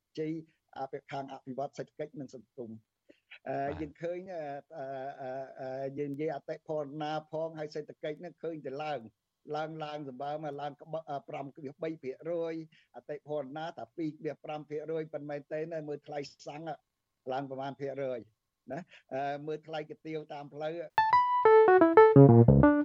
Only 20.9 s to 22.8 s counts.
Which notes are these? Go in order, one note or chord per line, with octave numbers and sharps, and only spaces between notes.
A5
B5
A4
F#4
E4
A4
C#3
A#2
C#2
D4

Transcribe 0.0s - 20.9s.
ជ័យអភិខាងអភិវឌ្ឍសេដ្ឋកិច្ចនិងសង្គមអឺយើងឃើញយើងនិយាយអតិផរណាផងហើយសេដ្ឋកិច្ចហ្នឹងឃើញតែឡើង ឡើងឡើងសម្បើមកឡើង5.3% អតិផរណាតែ2.5%ប៉ុន្មានទេនៅមើលថ្លៃសាំង ឡើងប្រមាណភាគរយណាមើលថ្លៃកាទៀវតាមផ្លូវ